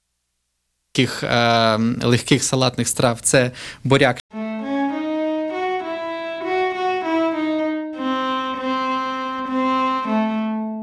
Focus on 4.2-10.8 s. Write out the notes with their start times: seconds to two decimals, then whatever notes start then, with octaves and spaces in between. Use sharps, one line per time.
4.33 A3
4.63 C#4
4.93 D#4
5.54 F#4
5.84 E4
6.45 F#4
6.75 F#4
7.05 E4
7.35 D#4
7.96 C4
8.57 C4
9.48 C4
10.08 A3